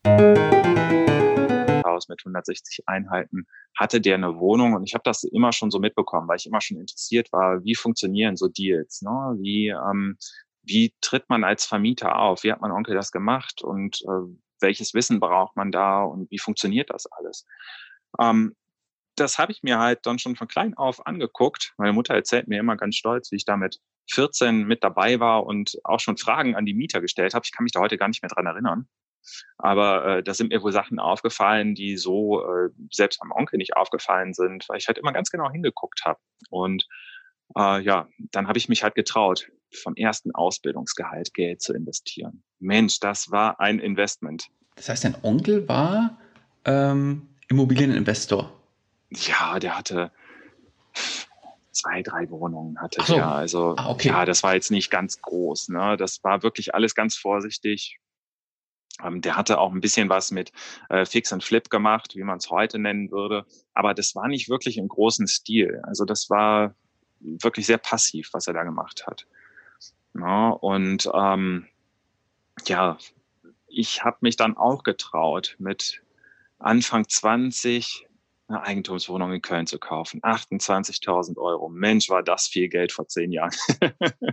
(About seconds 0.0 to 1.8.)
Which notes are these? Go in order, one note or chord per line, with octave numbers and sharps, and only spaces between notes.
G#2
G#3
D#3
G4
F3
E3
E4
D3
G#4
C#4
B3
D3